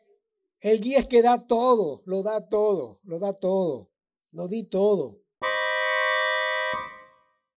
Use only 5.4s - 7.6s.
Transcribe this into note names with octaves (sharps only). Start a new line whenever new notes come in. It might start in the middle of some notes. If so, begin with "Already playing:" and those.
C5 D#5 B5 C#6 D6